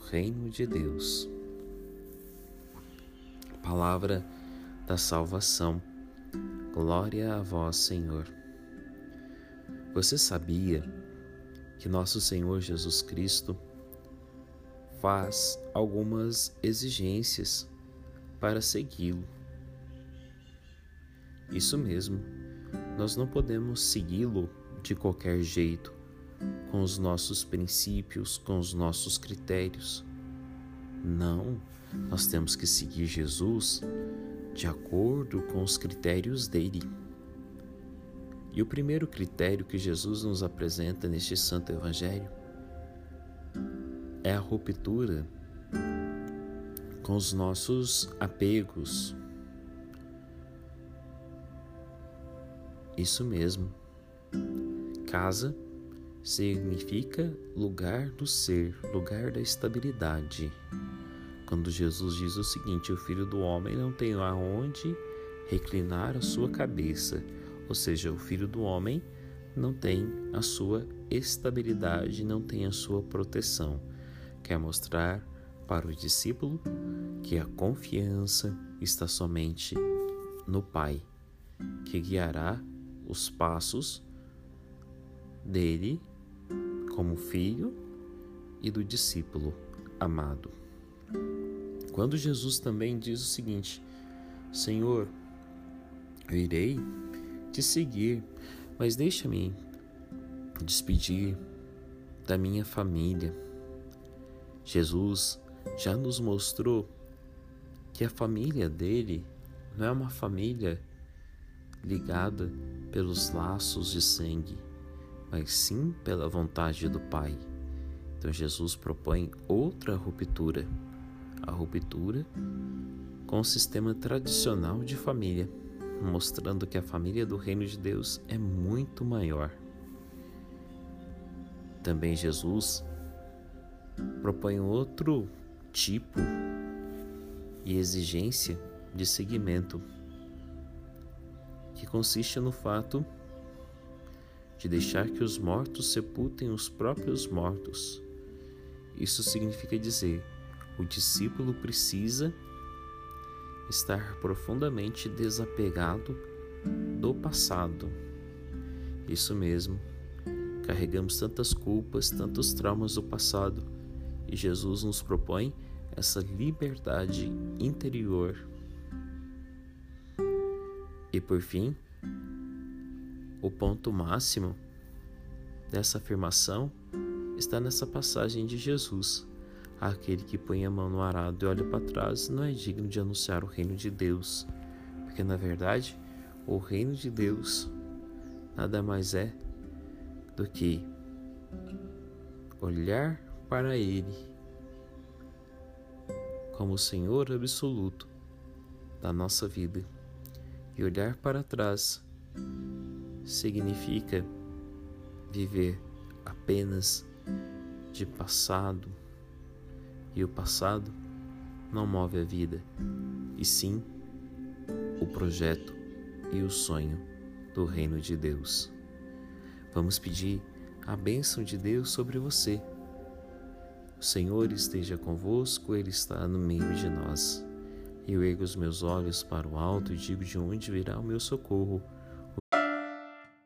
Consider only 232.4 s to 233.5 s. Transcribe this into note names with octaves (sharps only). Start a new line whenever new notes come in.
D4 E5 F5